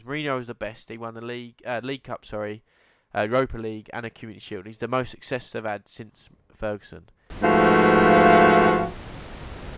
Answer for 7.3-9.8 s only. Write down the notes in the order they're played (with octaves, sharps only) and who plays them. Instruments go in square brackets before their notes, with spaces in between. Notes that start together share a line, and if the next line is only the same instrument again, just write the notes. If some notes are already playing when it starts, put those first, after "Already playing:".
[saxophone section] G#2 F3 A3 F#4 B4 F5